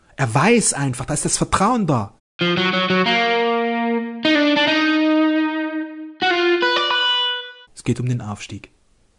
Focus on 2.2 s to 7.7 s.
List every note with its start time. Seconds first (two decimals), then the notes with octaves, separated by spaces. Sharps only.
2.41 F3
2.57 F#3
2.74 F#3
2.90 F#3
3.06 A#3
4.25 D#4
4.35 D4
4.57 D4
4.68 D#4
6.22 F#4
6.30 F4
6.63 B4
6.77 D5
6.91 B4